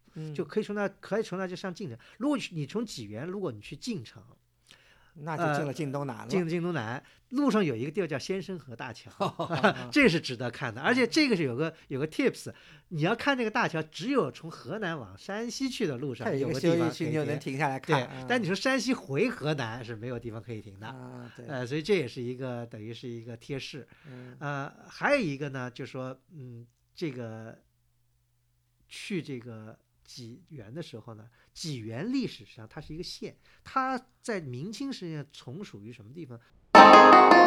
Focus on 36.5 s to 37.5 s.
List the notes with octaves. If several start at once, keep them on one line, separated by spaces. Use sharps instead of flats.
D#3 G#3 C4 D#4 A4
G#4
F#4
F4